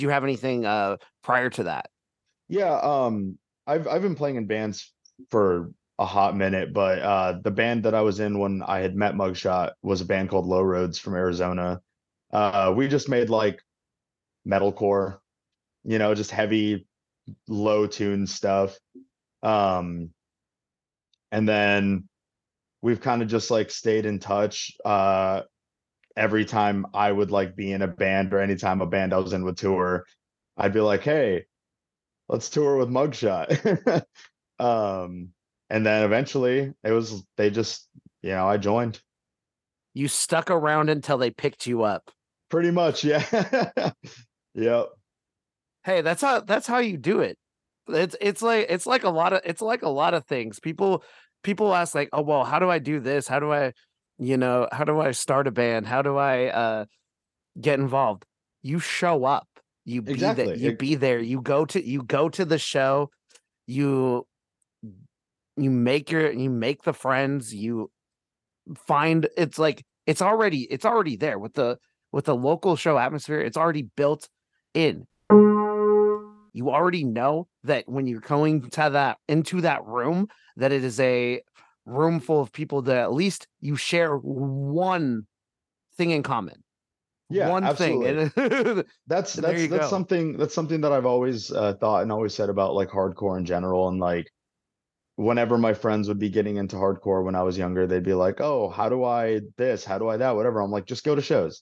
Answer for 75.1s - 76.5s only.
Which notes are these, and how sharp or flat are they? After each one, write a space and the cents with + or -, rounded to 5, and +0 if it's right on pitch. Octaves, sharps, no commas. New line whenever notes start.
G#3 +10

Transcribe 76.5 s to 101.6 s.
You already know that when you're going to that into that room that it is a room full of people that at least you share one thing in common. Yeah, one absolutely. thing. that's that's that's go. something that's something that I've always uh, thought and always said about like hardcore in general. And like, whenever my friends would be getting into hardcore when I was younger, they'd be like, "Oh, how do I this? How do I that? Whatever." I'm like, just go to shows.